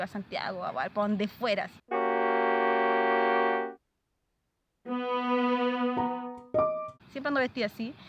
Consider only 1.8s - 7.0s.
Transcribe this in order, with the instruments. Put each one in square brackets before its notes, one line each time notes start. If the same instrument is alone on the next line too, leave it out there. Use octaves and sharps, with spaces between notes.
[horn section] A#3 C#4 F#4 G4
[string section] B3
[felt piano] F#5 A#5
D#5 D6